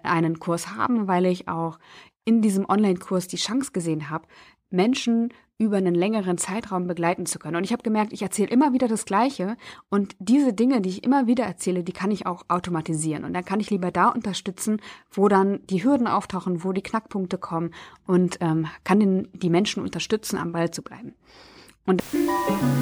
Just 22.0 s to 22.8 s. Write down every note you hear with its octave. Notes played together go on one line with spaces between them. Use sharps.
D4 E4 F4
D5 G5 B5 D6 A#6
G3 D#4 G#4 C#5
C#3 B3